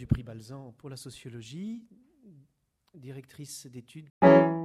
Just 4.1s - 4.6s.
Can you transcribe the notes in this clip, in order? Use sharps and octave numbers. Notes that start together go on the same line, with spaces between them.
E3 F#3 C#4 G#4